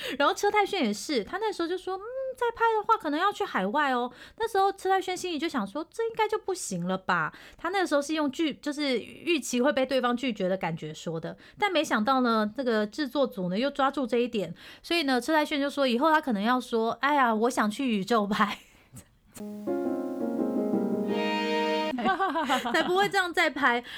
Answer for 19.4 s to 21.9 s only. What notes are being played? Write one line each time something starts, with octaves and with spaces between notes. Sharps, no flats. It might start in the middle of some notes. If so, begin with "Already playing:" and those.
Already playing: G#3
C#4 F4
C4 D#4
A#3 C#4
G#3 C4
G#3 C4
G3 A#3
G#3
G#3 A#3 D#4 A#4 D#5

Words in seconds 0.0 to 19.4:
然后车太铉也是，他那时候就说，嗯，再拍的话可能要去海外哦，那时候车太铉心里就想说，这应该就不行。了吧？他那个时候是用拒，就是预期会被对方拒绝的感觉说的，但没想到呢，这个制作组呢又抓住这一点，所以呢，车太铉就说以后他可能要说，哎呀，我想去宇宙拍。